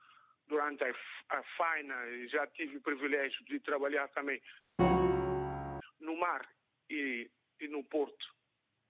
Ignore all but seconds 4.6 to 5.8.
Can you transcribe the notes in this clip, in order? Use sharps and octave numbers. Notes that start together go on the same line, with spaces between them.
C#2 C#3 F#3 F#4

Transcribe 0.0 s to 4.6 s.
durante a, a faina, já tive o privilégio de trabalhar também